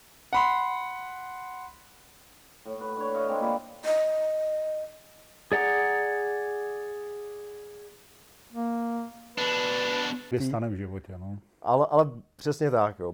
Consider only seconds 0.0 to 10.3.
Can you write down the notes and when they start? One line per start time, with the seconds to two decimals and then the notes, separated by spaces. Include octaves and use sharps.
0.33 F#5 B5 C6
2.66 A2
2.80 F#4 B4
2.96 D4 C#5
3.13 C#5 D#5 F5 F#5
3.28 G#3 A#3 C4 D4
3.41 A#2 E4 B4 D5
3.85 D#5
5.52 G#4 D5 F#5 A#5
8.52 A#3
9.38 B2 D4 B4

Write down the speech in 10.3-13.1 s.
tak stane v životě, no. Ale, ale přesně tak, jo.